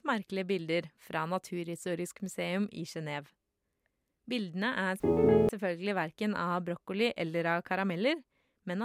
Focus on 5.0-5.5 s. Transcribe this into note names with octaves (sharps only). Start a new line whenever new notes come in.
E2 G#4
A4
B2 A3
G#4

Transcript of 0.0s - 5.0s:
merkelige bilder fra Naturhistorisk museum i Genéve. Bildene er